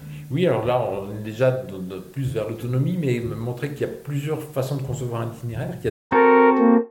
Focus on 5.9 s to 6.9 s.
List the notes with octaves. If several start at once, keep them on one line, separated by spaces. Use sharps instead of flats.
C4 F#4 A4 A#4
A#3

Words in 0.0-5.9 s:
Oui, alors là, on est déjà plus vers l'autonomie, mais montrer qu'il y a plusieurs façons de concevoir un itinéraire, qu'il